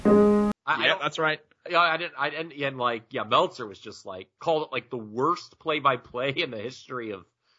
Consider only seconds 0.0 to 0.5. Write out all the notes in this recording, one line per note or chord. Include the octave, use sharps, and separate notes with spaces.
G#3